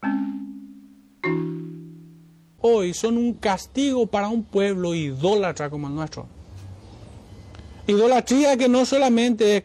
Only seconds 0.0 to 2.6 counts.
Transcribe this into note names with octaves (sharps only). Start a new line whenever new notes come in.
G#3 C4 C#4
E3 D4 E4 F#4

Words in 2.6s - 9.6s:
hoy son un castigo para un pueblo idólatra como el nuestro. Idolatría que no solamente